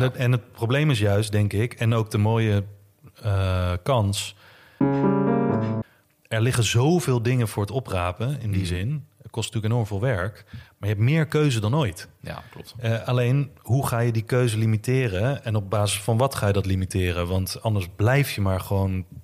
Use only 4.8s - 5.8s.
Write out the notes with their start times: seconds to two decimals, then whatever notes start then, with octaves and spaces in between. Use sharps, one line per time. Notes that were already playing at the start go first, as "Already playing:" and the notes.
4.81 C#3
5.03 G3
5.27 A#3
5.49 A2